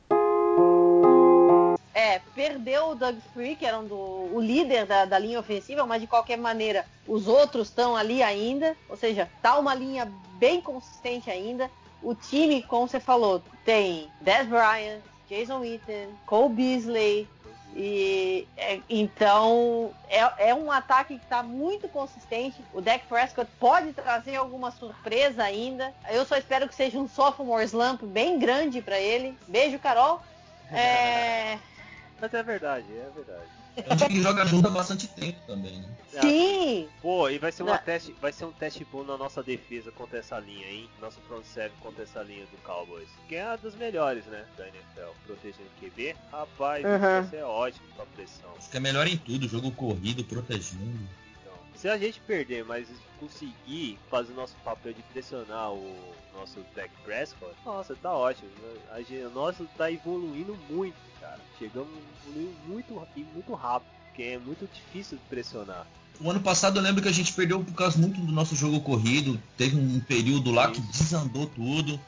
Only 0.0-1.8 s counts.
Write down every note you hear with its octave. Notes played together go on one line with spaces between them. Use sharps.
F4 G#4
F3
C4 G#4
F3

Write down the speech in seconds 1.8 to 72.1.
É, perdeu o Doug Free, que era um do, o líder da, da linha ofensiva, mas de qualquer maneira os outros estão ali ainda. Ou seja, tá uma linha bem consistente ainda. O time, como você falou, tem Des Bryant, Jason Witten, Cole Beasley. E é, então é, é um ataque que está muito consistente. O Dak Prescott pode trazer alguma surpresa ainda. Eu só espero que seja um sophomore slump bem grande para ele. Beijo, Carol. É, Mas é verdade, é verdade. É um time que joga junto há bastante tempo também, né? Sim, Pô, e vai ser, uma Não. teste, vai ser um teste bom na nossa defesa contra essa linha, hein? Nosso front seven contra essa linha do Cowboys. Que é uma das melhores, né? Da NFL. Protegendo o QB. Rapaz, Uhum. vai ser ótimo pra pressão. Acho que é melhor em tudo, jogo corrido, protegendo. Se a gente perder, mas conseguir fazer o nosso papel de pressionar o nosso Dak Prescott, nossa, tá ótimo. né? A gente, nosso tá evoluindo muito, cara. Chegamos a evoluir muito e muito rápido, porque é muito difícil de pressionar. O ano passado eu lembro que a gente perdeu por causa muito do nosso jogo corrido. Teve um período lá que desandou tudo.